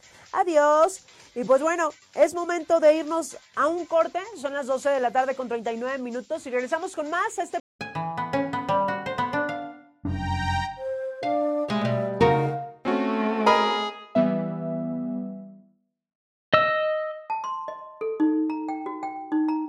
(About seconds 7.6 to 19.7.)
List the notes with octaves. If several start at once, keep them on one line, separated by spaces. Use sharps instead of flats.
G#5
E3
B3
C#4
B3
G3
F#4
C5
B3
D4
F5
F1 F#2 D4 G5 A#5
C5
D4 F5
G3 G#3 E5
B2 G3
C#3 D#4 F#4 A#4 F5
A3 C4 C#4 F#4
G#4 A#4 D#5 B5
E3 G3 B3 E5
D#5 E6
A5
C6
D#5
A4
D#4
A#5
G5
F#4
G5
D#4
A#5